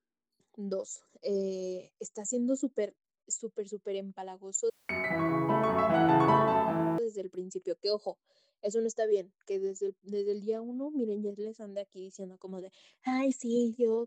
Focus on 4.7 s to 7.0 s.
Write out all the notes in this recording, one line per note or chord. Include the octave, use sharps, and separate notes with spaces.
F#2 C#7
B6
E3
C#6
C#3
A3 B5
C#6
F#2
E5
E3 F#5
C#3 A5
C#6
A3 B5
F#2 A5
E3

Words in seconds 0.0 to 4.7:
Dos, eh, está siendo súper, súper, súper empalagoso